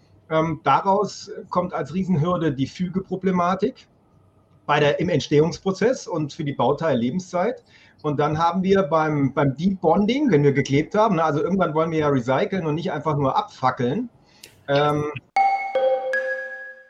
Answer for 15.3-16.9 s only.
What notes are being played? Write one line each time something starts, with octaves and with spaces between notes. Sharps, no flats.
G5
C5
G#6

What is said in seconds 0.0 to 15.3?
Ähm, daraus kommt als Riesenhürde die Fügeproblematik bei der, im Entstehungsprozess und für die Bauteillebenszeit. Und dann haben wir beim, beim Deep Bonding, wenn wir geklebt haben, ne, also irgendwann wollen wir ja recyceln und nicht einfach nur abfackeln. Ähm,